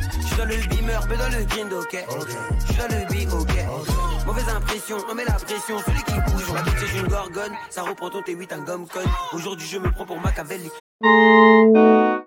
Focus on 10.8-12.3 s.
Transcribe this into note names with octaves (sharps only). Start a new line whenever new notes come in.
A3 G#4 A#5 C6
B3 D#4 F#4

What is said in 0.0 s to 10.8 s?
Je suis dans le beamer, peu dans le green ok. Je suis dans le B, ok. Mauvaise impression, on met la pression, celui qui bouge, la c'est une gorgone. Ça reprend ton T8, un gomme con. Aujourd'hui je me prends pour Machiavelli.